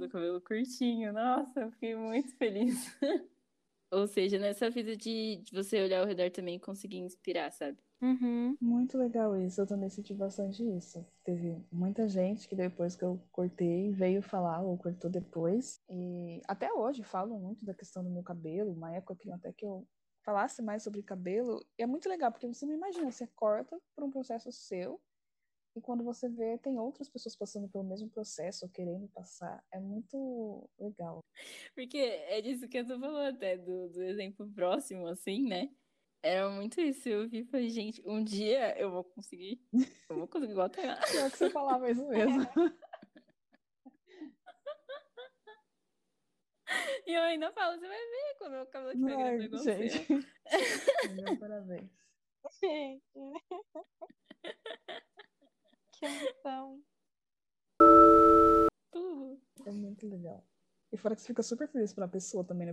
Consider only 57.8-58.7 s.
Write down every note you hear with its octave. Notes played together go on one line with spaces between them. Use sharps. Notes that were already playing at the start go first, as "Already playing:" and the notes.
Already playing: E4 A4 D5 E6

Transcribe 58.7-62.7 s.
É muito legal. E fora que você fica super feliz pela pessoa também, né?